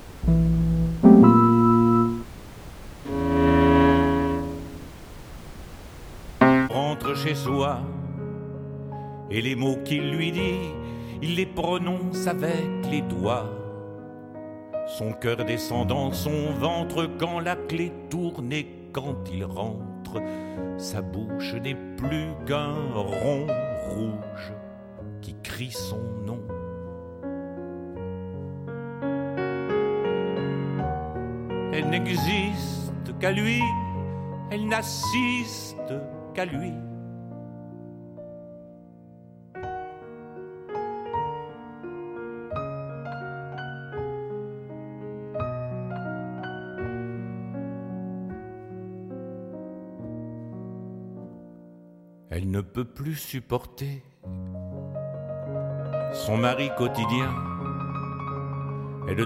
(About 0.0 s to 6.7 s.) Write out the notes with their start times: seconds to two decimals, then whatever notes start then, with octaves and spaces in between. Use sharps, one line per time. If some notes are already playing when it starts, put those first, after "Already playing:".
0.23 A#1 E3
1.03 F#3 G#3 A3 B3 C4 G4
1.21 A#2 A#3 F4 B5 E6
3.11 E2 C#3
6.41 C3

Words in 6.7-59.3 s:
rentre chez soi. Et les mots qu'il lui dit, il les prononce avec les doigts. Son cœur descend dans son ventre quand la clé tourne et quand il rentre, sa bouche n'est plus qu'un rond rouge qui crie son nom. Elle n'existe qu'à lui, elle n'assiste Elle ne peut plus supporter son mari quotidien. Elle